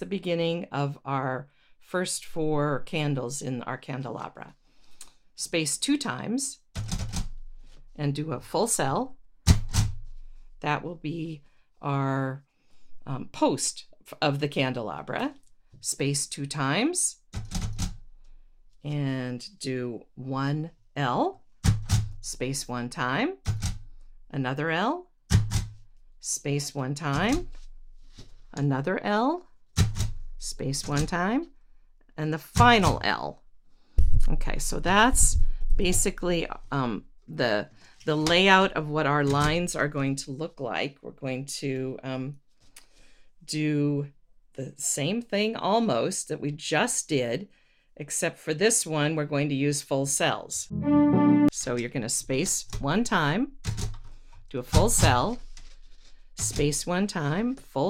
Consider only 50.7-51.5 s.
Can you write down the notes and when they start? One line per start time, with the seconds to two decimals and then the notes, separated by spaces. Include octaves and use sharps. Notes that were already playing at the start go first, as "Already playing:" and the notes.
Already playing: E2 C3 E3 G#3
50.85 D4
51.13 B2 F#3 A3 C4 D4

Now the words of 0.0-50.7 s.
the beginning of our first four candles in our candelabra. Space two times and do a full cell. That will be our um, post of the candelabra. Space two times and do one L, space one time, another L, space one time, another L, space one time, and the final L. Okay, so that's basically um, the the layout of what our lines are going to look like. We're going to um, do the same thing almost that we just did, except for this one, we're going to use full cells.